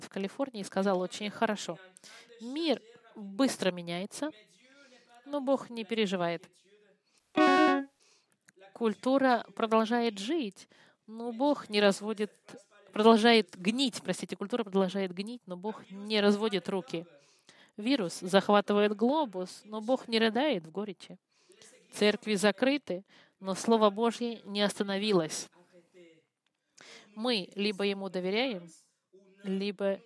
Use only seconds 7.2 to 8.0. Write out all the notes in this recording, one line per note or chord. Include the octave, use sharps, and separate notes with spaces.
D#4 F#4
C#4
D#4
C#4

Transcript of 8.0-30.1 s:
Культура продолжает жить, но Бог не разводит, продолжает гнить, простите, культура продолжает гнить, но Бог не разводит руки. Вирус захватывает глобус, но Бог не рыдает в горечи. Церкви закрыты, но Слово Божье не остановилось. Мы либо Ему доверяем, либо